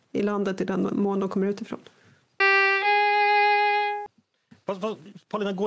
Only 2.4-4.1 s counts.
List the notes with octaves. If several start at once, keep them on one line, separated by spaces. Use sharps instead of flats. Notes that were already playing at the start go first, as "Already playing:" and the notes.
Already playing: G4
G#4